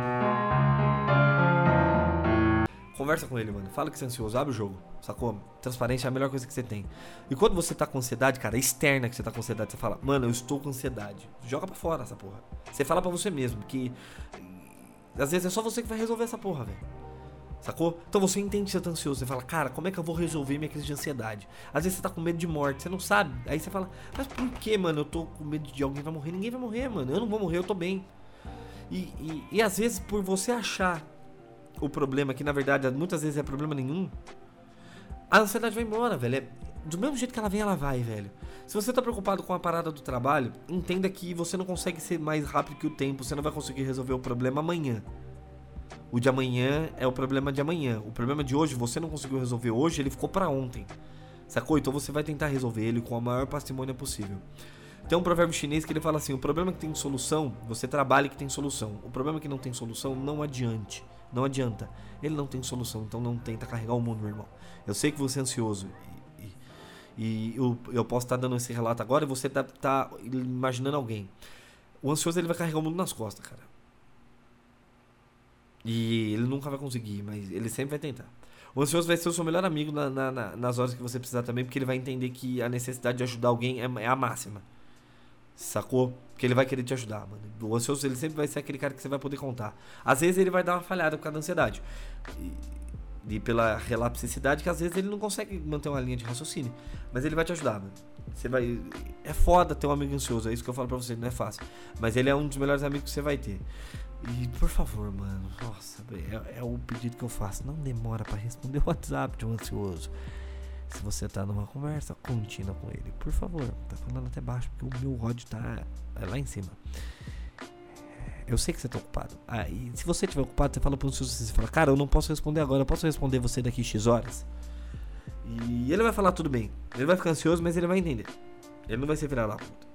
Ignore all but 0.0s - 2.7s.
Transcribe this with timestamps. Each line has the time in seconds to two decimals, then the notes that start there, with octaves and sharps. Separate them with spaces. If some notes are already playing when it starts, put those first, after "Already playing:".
Already playing: B2
0.20 G#3
0.50 C#2
0.78 G#3
1.08 C#3 D5
1.37 F3
1.65 E2 D#5
1.94 E2
2.24 A2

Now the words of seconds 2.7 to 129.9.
Conversa com ele, mano. Fala que você é ansioso, abre o jogo, sacou? Transparência é a melhor coisa que você tem. E quando você tá com ansiedade, cara, externa que você tá com ansiedade, você fala, mano, eu estou com ansiedade. Joga pra fora essa porra. Você fala pra você mesmo que. Às vezes é só você que vai resolver essa porra, velho. Sacou? Então você entende que você tá ansioso. Você fala, cara, como é que eu vou resolver minha crise de ansiedade? Às vezes você tá com medo de morte, você não sabe. Aí você fala, mas por que, mano? Eu tô com medo de alguém vai morrer. Ninguém vai morrer, mano. Eu não vou morrer, eu tô bem. E, e, e às vezes, por você achar o problema, que na verdade muitas vezes é problema nenhum, a ansiedade vai embora, velho. É, do mesmo jeito que ela vem, ela vai, velho. Se você tá preocupado com a parada do trabalho, entenda que você não consegue ser mais rápido que o tempo. Você não vai conseguir resolver o problema amanhã. O de amanhã é o problema de amanhã. O problema de hoje, você não conseguiu resolver hoje, ele ficou para ontem. Sacou? Então você vai tentar resolver ele com a maior parcimônia possível. Tem um provérbio chinês que ele fala assim: o problema que tem solução, você trabalha que tem solução. O problema que não tem solução, não adiante. Não adianta. Ele não tem solução, então não tenta carregar o mundo, meu irmão. Eu sei que você é ansioso. E, e, eu, eu, posso estar dando esse relato agora e você tá, tá imaginando alguém. O ansioso ele vai carregar o mundo nas costas, cara. E ele nunca vai conseguir, mas ele sempre vai tentar. O ansioso vai ser o seu melhor amigo na, na, na, nas horas que você precisar também, porque ele vai entender que a necessidade de ajudar alguém é, é a máxima. Sacou? Porque ele vai querer te ajudar, mano. O ansioso, ele sempre vai ser aquele cara que você vai poder contar. Às vezes ele vai dar uma falhada por causa da ansiedade. E, e pela relapsicidade, que às vezes ele não consegue manter uma linha de raciocínio. Mas ele vai te ajudar, mano. Você vai. É foda ter um amigo ansioso, é isso que eu falo pra você, não é fácil. Mas ele é um dos melhores amigos que você vai ter. E por favor, mano, nossa, é, é o pedido que eu faço. Não demora para responder o WhatsApp de um ansioso. Se você tá numa conversa contínua com ele, por favor, tá falando até baixo, porque o meu ódio tá é lá em cima. Eu sei que você tá ocupado. Ah, e se você estiver ocupado, você fala pro ansioso você fala, cara, eu não posso responder agora, eu posso responder você daqui X horas. E ele vai falar tudo bem. Ele vai ficar ansioso, mas ele vai entender. Ele não vai ser filha da puta.